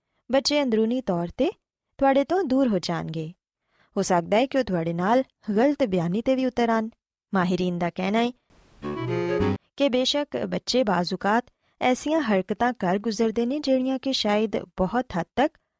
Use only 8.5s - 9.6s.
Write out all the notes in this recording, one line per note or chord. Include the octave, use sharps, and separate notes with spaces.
D2 F#4
B2 E4
F3 G#4
G#4 C#5
G2 F#3 C4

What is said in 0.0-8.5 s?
ਬੱਚੇ ਅੰਦਰੂਨੀ ਤੌਰ ਤੇ ਤੁਹਾਡੇ ਤੋਂ ਦੂਰ ਹੋ ਜਾਣਗੇ। ਹੋ ਸਕਦਾ ਹੈ ਕਿ ਉਹ ਤੁਹਾਡੇ ਨਾਲ ਗਲਤ ਬਿਆਨੀ ਤੇ ਵੀ ਉਤਰਨ ਮਾਹਿਰੀਨ ਦਾ ਕਹਿਣਾ ਹੈ